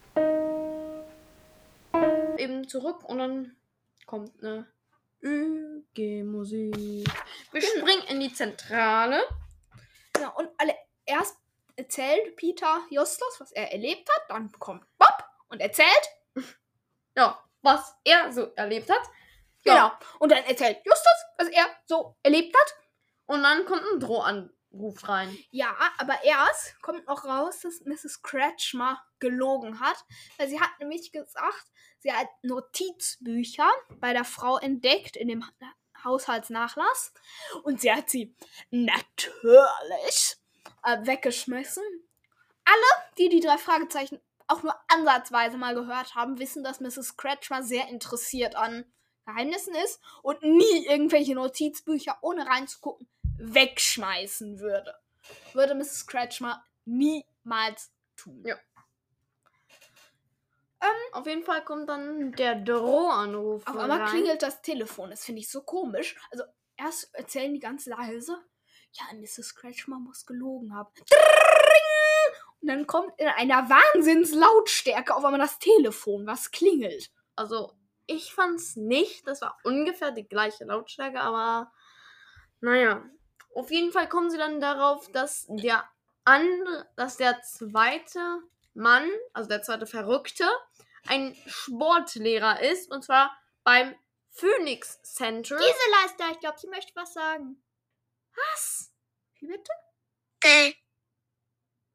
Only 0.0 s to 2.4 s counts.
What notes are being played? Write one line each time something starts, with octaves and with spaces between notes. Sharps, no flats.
D#4
E4
D#4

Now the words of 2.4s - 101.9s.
eben zurück und dann kommt eine ÖG-Musik. Wir springen in die Zentrale. Genau, und alle erst erzählt Peter Justus, was er erlebt hat. Dann kommt Bob und erzählt. Ja, was er so erlebt hat. Genau. Ja. Und dann erzählt Justus, was er so erlebt hat. Und dann kommt ein Drohanruf rein. Ja, aber erst kommt noch raus, dass Mrs. Kretschmer gelogen hat. Weil sie hat nämlich gesagt, sie hat Notizbücher bei der Frau entdeckt in dem Haushaltsnachlass. Und sie hat sie natürlich äh, weggeschmissen. Alle, die die drei Fragezeichen auch nur ansatzweise mal gehört haben, wissen, dass Mrs. Kretschmer sehr interessiert an Geheimnissen ist und nie irgendwelche Notizbücher ohne reinzugucken wegschmeißen würde. Würde Mrs. Kretschmer niemals tun. Ja. Auf jeden Fall kommt dann der Drohanruf. Auf einmal rein. klingelt das Telefon. Das finde ich so komisch. Also erst erzählen die ganz leise. Ja, Mrs. Kretschmer muss gelogen haben. Und dann kommt in einer Wahnsinnslautstärke auf einmal das Telefon, was klingelt. Also, ich fand's nicht. Das war ungefähr die gleiche Lautstärke, aber naja. Auf jeden Fall kommen sie dann darauf, dass der andere, dass der zweite Mann, also der zweite Verrückte, ein Sportlehrer ist, und zwar beim Phoenix Center. Diese Leister, ich glaube, sie möchte was sagen. Was? Wie bitte? Äh,